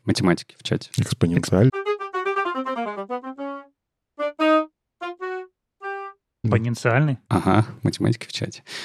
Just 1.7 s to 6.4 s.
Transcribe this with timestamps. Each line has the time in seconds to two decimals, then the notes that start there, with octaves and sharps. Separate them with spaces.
1.73 G4
1.86 G#4
2.00 G4
2.14 F#4
2.25 G4
2.35 G4
2.45 F4
2.55 C4
2.66 C4
2.76 A#3
2.86 G#3
2.96 G3
3.10 B3
3.23 C4
3.38 C#4
4.19 D4
4.40 D#4
5.02 F4
5.22 F#4
5.83 G4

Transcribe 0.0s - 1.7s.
Математики в чате. Экспоненциальный.